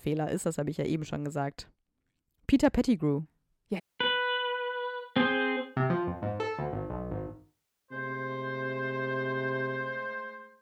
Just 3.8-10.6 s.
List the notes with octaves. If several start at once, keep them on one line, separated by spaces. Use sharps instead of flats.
B4
C4 G#4 C5
C3
F3
F2
G#2
A4
D2
G#1
B1
G#1
C3 G#3 A3 C5